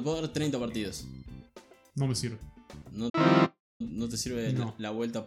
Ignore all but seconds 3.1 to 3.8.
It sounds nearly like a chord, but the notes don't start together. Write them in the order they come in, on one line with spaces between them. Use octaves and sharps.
E4 D#3 C4 F3 G3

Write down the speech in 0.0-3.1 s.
puedo dar 30 partidos. No me sirve. No,